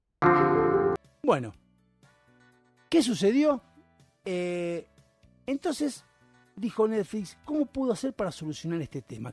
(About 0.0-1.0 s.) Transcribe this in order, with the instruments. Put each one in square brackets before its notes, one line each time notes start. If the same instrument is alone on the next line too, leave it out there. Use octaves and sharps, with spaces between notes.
[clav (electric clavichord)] D3 F3 C4 [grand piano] F4
[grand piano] G4
A4
G4